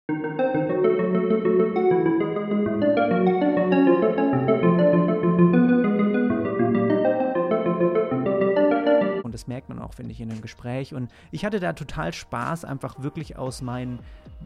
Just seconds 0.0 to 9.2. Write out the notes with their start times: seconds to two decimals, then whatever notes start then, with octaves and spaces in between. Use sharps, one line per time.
0.09 D#3
0.24 D#3
0.39 C4
0.54 D#3
0.69 F#3
0.84 A3
0.99 F#3
1.15 A3
1.30 A3
1.45 F#3
1.60 A3
1.76 F#4
1.91 E3
2.06 E3
2.20 G#3
2.36 G#3
2.51 G#3
2.66 A2
2.82 D4
2.97 A#3
3.11 F#3
3.27 F#4
3.41 D4
3.57 F#3
3.72 C#4
3.87 F3
4.02 A3
4.18 C#4
4.33 C3
4.48 A3
4.63 F3
4.79 D4
4.93 F3
5.08 A3
5.23 F3
5.39 F3
5.53 B3
5.69 B3
5.84 G#3
5.99 G#3
6.14 B3
6.30 A2
6.45 G3
6.59 A#2
6.75 G3
6.90 D#4
7.05 C4
7.20 C4
7.35 F3
7.51 A3
7.66 F3
7.81 F3
7.95 A3
8.11 C3
8.26 G3
8.41 G3
8.56 D4
8.71 A#3
8.86 D4
9.01 G3